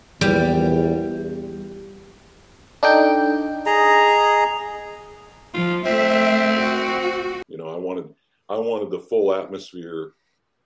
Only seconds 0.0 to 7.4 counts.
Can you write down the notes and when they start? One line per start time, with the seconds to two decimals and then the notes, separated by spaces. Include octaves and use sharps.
0.21 A#1 E2 G3
2.83 D4 D#4 A4 G5
3.66 G#4 D#5 A#5
5.54 F3 F4
5.86 A3 C4 E5
6.60 F#4